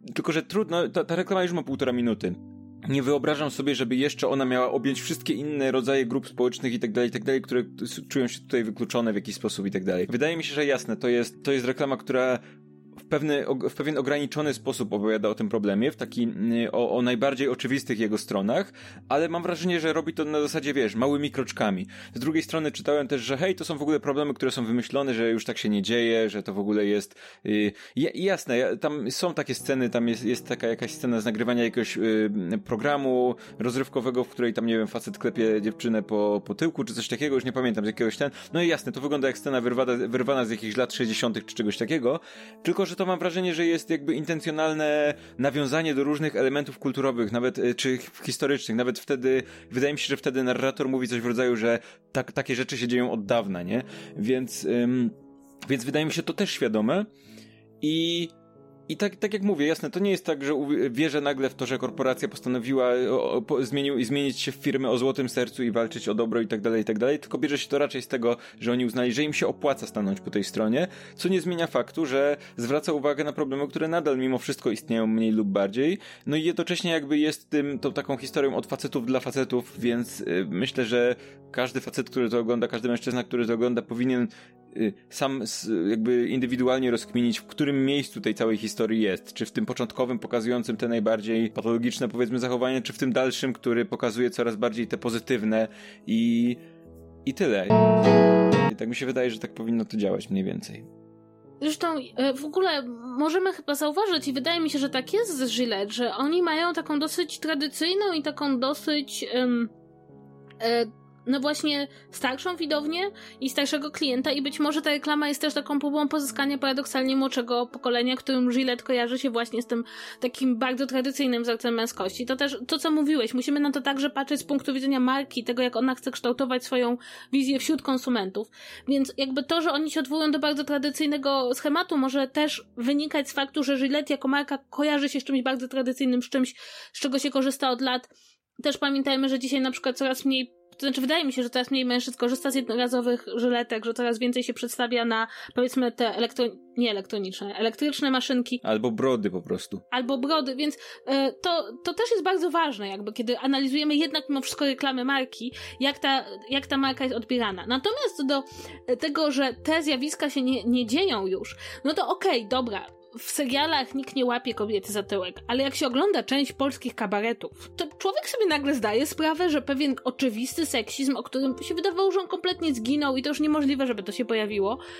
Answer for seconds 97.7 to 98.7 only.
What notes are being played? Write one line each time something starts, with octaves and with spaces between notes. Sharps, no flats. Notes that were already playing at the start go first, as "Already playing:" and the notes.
Already playing: A#2 F#3 A3
A2 F#3 B3 E4 G#4
C#3 F#3 A#3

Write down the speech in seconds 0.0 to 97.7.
Tylko, że trudno, ta, ta reklama już ma półtora minuty nie wyobrażam sobie, żeby jeszcze ona miała objąć wszystkie inne rodzaje grup społecznych i tak dalej, i tak dalej, które czują się tutaj wykluczone w jakiś sposób i tak dalej. Wydaje mi się, że jasne, to jest, to jest reklama, która pewny, w pewien ograniczony sposób opowiada o tym problemie, w taki, y, o, o najbardziej oczywistych jego stronach, ale mam wrażenie, że robi to na zasadzie, wiesz, małymi kroczkami. Z drugiej strony czytałem też, że hej, to są w ogóle problemy, które są wymyślone, że już tak się nie dzieje, że to w ogóle jest, yy, jasne, tam są takie sceny, tam jest, jest taka jakaś scena z nagrywania jakiegoś yy, programu rozrywkowego, w której tam, nie wiem, facet klepie dziewczynę po, po tyłku, czy coś takiego, już nie pamiętam, z jakiegoś ten, no i jasne, to wygląda jak scena wyrwana, wyrwana z jakichś lat 60. czy czegoś takiego, tylko, że to mam wrażenie, że jest jakby intencjonalne nawiązanie do różnych elementów kulturowych, nawet e, czy historycznych. Nawet wtedy, wydaje mi się, że wtedy narrator mówi coś w rodzaju, że tak, takie rzeczy się dzieją od dawna, nie? Więc, ym, więc wydaje mi się to też świadome. I i tak, tak jak mówię, jasne, to nie jest tak, że wierzę nagle w to, że korporacja postanowiła po, zmienił, zmienić się w firmę o złotym sercu i walczyć o dobro i tak dalej, i tak dalej, tylko bierze się to raczej z tego, że oni uznali, że im się opłaca stanąć po tej stronie, co nie zmienia faktu, że zwraca uwagę na problemy, które nadal mimo wszystko istnieją mniej lub bardziej, no i jednocześnie jakby jest tym, tą taką historią od facetów dla facetów, więc y, myślę, że każdy facet, który to ogląda, każdy mężczyzna, który to ogląda, powinien sam jakby indywidualnie rozkminić, w którym miejscu tej całej historii jest. Czy w tym początkowym pokazującym te najbardziej patologiczne, powiedzmy, zachowania, czy w tym dalszym, który pokazuje coraz bardziej te pozytywne i, i tyle.